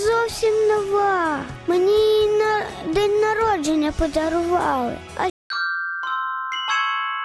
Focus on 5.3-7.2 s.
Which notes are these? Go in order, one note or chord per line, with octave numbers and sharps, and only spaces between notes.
D6 F6 G6
C6 E6
C7 F#7
A5 C#6 E6 G#6 C#7 E7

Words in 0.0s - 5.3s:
зовсім нова. Мені її на день народження подарували. А